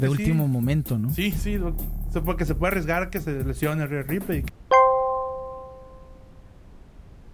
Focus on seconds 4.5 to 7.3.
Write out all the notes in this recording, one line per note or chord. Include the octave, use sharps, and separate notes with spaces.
C5 G5 C6